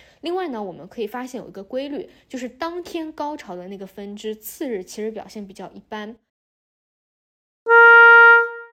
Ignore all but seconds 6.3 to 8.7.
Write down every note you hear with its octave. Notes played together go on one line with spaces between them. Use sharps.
A#4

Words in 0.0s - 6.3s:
另外呢，我们可以发现有一个规律，就是当天高潮的那个分支，次日其实表现比较一般。